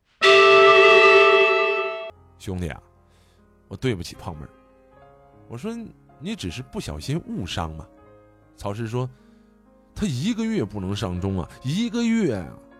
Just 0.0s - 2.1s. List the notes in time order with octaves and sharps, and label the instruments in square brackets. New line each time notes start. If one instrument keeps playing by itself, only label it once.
[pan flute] G4 [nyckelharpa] A4 E5